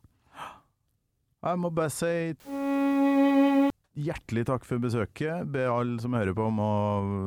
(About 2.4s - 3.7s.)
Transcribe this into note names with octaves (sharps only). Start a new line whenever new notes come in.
C#4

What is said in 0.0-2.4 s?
Da. Jeg må bare si